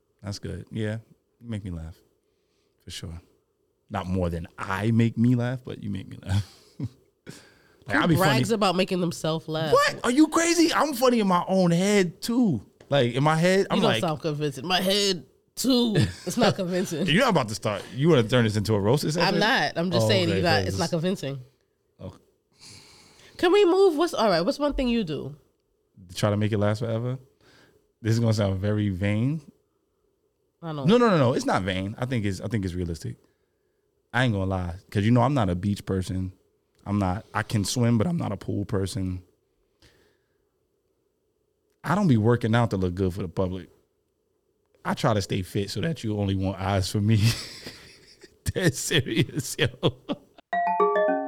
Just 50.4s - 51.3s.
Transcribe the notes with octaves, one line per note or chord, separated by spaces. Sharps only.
F5
A5
G#4
D#5
C#4